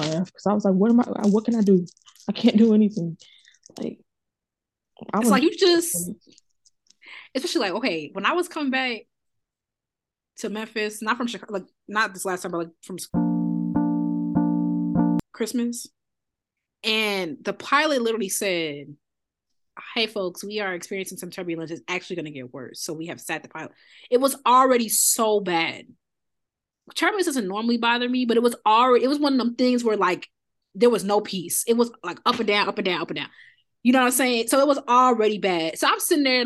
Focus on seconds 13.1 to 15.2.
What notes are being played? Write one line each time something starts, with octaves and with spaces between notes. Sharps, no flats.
F3 A#3 D4
F3 A#3 D4
F3 A#3 D4
F3 A#3 D4